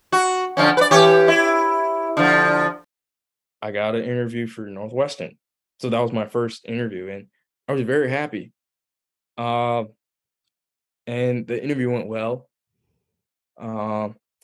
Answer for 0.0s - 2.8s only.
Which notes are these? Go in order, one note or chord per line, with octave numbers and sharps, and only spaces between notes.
F#4
D3 F3 C#4
B4 D5
E3 G4 C#5
E4
D3 F3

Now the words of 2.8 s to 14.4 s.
I got an interview for Northwestern. So that was my first interview, and I was very happy. Um, and the interview went well. Um,